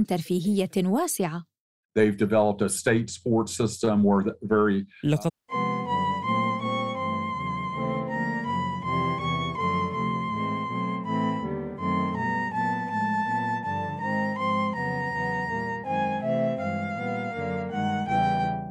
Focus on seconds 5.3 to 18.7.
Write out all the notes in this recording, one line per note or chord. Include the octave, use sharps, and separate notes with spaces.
C3 F3 G#3 B3 C6
F#2 D3 G3 B5
A#2 F#3 A3 C4 C6
A#2 G3 C4 C#6
G2 E3 A3 C6
E2 C#3 F#3
D#2 C#3 E3 A3 C4
D2 D3 F3 A#3 A#5
F#2 C#3 F3 B5
F2 C3 E3 G3 C6
E2 C3 E3 C#6
F#2 D3 F3 A3 C6
D2 C3 F3 C6
A2 E3 G#3 C4
B2 F#3 A3 C4
A2 E3 A3 C4 B5
D#2 D3 G3 B3
F#2 D#3 F#3 A3 C4 C6
B2 G3 B3 A#5
A#2 F#3 B3 A5
A2 F3 G#3 A5
A#2 F#3 B3
G2 D3 F3 A5
G#2 D#3 G#3 C4 A#5
G#2 F3 G#3 C4 C6
F2 C#3 F#3 B3 A#5
E2 C#3 F#3 B3
A#2 G3 A#3
F#2 D#3 G#3 C4 G#5
C3 E3 A3 C4 E5
G2 E3 G#3 F5
A#2 G3 B3
F#2 D3 F#3 A#3
G2 D#3 G#3 F#5
E2 C#3 E3 G3 G5